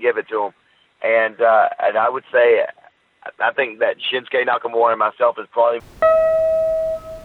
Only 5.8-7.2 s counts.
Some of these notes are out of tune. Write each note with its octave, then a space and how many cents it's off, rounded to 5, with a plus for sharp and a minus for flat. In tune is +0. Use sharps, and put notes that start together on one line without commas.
E5 -45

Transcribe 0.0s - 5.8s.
give it to them. And uh, and I would say, I think that Shinsuke Nakamura and myself is probably